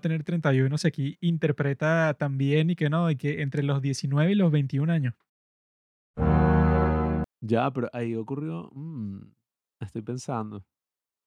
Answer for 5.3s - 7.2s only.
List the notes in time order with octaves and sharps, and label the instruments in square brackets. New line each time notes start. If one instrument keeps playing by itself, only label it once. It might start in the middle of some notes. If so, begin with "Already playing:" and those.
[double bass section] D#2 F#3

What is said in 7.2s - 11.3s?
Ya, pero ahí ocurrió. mm, estoy pensando.